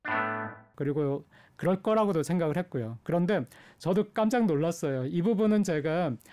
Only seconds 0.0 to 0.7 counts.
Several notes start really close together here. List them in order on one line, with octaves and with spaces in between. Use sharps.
D4 A2 B3 A3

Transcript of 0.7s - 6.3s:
그리고 그럴 거라고도 생각을 했고요. 그런데 저도 깜짝 놀랐어요. 이 부분은 제가